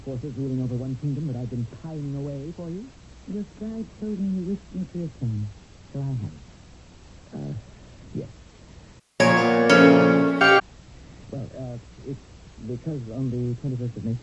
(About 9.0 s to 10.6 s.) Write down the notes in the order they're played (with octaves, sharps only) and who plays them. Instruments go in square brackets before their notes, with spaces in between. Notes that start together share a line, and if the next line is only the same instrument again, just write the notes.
[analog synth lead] A#2 [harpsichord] F3 A#4 G#5 [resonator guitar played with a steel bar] C#5
[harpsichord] B3
[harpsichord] C#3 F3 A3 [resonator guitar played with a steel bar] C#4
[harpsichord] B2 [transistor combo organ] G4 F5 [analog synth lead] C#7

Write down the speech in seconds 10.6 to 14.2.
Well, uh, it's because on the 21st of next